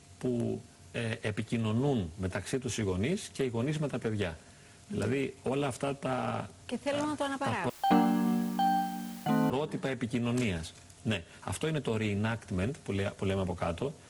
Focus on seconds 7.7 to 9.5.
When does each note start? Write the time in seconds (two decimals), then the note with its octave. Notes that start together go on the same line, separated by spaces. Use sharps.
7.84 G5
7.91 F#3 A#3 D4 F#5
8.59 G5
9.26 D#3 A3 C4 F#5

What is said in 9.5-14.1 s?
πρότυπα επικοινωνίας. Ναι, αυτό είναι το reenactment που, λέ- που λέμε από κάτω,